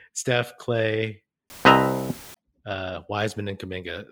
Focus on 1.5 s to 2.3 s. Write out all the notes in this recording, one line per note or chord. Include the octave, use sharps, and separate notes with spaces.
C2 C4 B4 D#5 E5 A#5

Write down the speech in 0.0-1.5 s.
Steph, Klay,